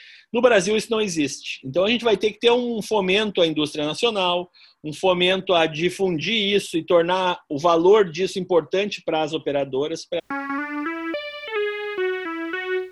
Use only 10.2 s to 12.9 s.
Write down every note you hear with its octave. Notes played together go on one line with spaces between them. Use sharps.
C#4
C#4
D4
E4
D5
A4
G#4
F#4
E4
F#4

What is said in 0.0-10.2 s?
No Brasil, isso não existe. Então, a gente vai ter que ter um fomento à indústria nacional, um fomento a difundir isso e tornar o valor disso importante para as operadoras, para